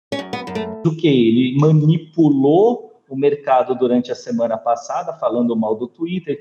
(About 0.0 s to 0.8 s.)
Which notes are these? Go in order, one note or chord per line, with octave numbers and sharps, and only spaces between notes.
C#4
F#2
B3
F#2
A3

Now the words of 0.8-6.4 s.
o que? Ele manipulou o mercado durante a semana passada, falando mal do Twitter,